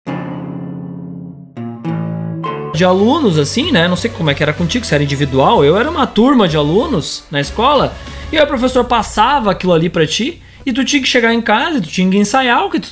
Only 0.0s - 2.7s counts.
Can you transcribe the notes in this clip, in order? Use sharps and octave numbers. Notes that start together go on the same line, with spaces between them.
F2 C#3 D4
A#2
A2 E3
D2 A4 C6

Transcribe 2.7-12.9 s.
de alunos, assim, né? Não sei como é que era contigo, se era individual. Eu era uma turma de alunos na escola. E aí o professor passava aquilo ali para ti. E tu tinha que chegar em casa e tu tinha que ensaiar o que tu